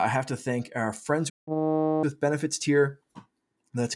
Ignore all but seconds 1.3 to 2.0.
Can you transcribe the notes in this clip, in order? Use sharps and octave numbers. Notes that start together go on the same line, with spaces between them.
D#3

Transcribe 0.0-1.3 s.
I have to thank our Friends